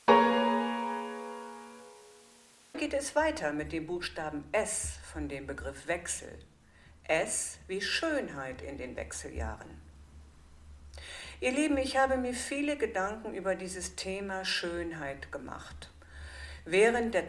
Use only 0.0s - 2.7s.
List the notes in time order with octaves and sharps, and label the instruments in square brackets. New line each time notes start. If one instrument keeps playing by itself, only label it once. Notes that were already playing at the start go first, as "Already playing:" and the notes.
[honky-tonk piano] A#3 G#4 B4 C#5 A#5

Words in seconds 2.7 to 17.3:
geht es weiter mit dem Buchstaben S von dem Begriff Wechsel. S wie Schönheit in den Wechseljahren. Ihr Lieben, ich habe mir viele Gedanken über dieses Thema Schönheit gemacht während der